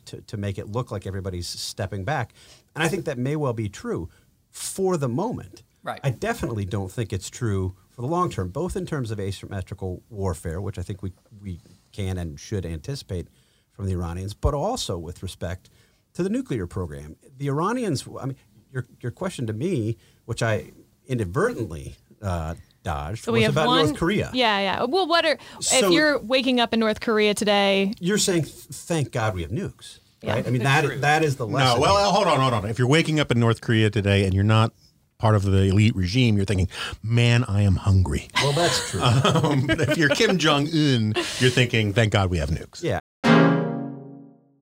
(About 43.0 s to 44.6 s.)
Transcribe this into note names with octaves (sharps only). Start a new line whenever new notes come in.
C#3 E3 G3 A#3 C4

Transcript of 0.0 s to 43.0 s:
to, to make it look like everybody's stepping back. And I think that may well be true for the moment. Right. I definitely don't think it's true for the long term, both in terms of asymmetrical warfare, which I think we, we can and should anticipate from the Iranians, but also with respect to the nuclear program. The Iranians, I mean, your, your question to me, which I inadvertently uh, dodged, So was we have about one. North Korea. Yeah, yeah. Well, what are So- if you're waking up in North Korea today? You're saying, thank God we have nukes, Yeah. right? I mean, that that is the lesson. No, lesson. well, hold on, hold on. If you're waking up in North Korea today and you're not part of the elite regime, you're thinking, "Man, I am hungry." Well, that's true. Um, but if you're Kim Jong Un, you're thinking, "Thank God we have nukes." Yeah,